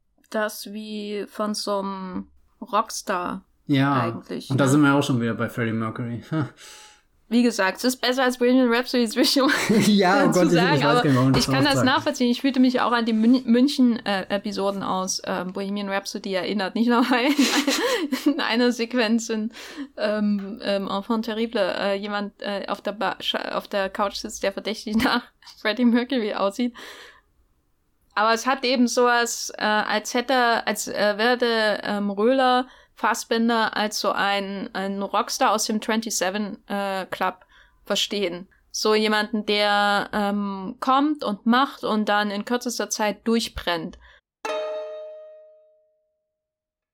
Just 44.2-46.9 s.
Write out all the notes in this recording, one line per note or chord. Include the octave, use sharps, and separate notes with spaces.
A4 D#5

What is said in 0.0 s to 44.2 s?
das wie von so einem Rockstar. Ja, eigentlich. Und da ne? sind wir auch schon wieder bei Freddie Mercury. wie gesagt, es ist besser als Bohemian Rhapsody zwischen ja, oh Gott, sagen, ich, aber genau, ich kann das sagen. nachvollziehen. Ich fühlte mich auch an die München-Episoden äh, aus äh, Bohemian Rhapsody erinnert. Nicht nur weil in einer Sequenz in ähm, ähm, Enfant Terrible äh, jemand äh, auf, der auf der Couch sitzt, der verdächtig nach Freddie Mercury aussieht. Aber es hat eben sowas, äh, als hätte, als äh, werde ähm, Röhler Fassbender als so ein, ein Rockstar aus dem 27 äh, Club verstehen. So jemanden, der ähm, kommt und macht und dann in kürzester Zeit durchbrennt.